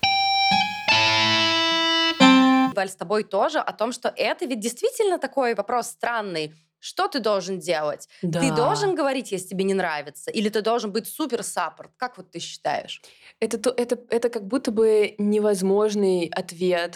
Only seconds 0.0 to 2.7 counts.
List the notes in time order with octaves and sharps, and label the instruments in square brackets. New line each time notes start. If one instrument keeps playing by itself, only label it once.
[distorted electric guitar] G5
[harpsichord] G#5
[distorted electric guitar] E4 A5
[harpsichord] C4 G5 A5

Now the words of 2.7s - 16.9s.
Валь с тобой тоже, о том, что это ведь действительно такой вопрос странный что ты должен делать? Да. Ты должен говорить, если тебе не нравится? Или ты должен быть супер саппорт? Как вот ты считаешь? Это, это, это как будто бы невозможный ответ,